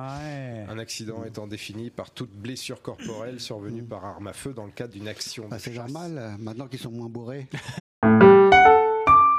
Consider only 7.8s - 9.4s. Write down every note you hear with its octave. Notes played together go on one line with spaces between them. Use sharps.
A2
G3
F#5
A4
D6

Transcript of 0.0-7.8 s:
Ah ouais. Un accident étant défini par toute blessure corporelle survenue par arme à feu dans le cadre d'une action de Bah, c'est normal, euh, maintenant qu'ils sont moins bourrés.